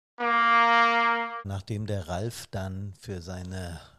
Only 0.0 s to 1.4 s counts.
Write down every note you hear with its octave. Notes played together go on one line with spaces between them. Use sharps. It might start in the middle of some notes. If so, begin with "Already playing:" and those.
A#3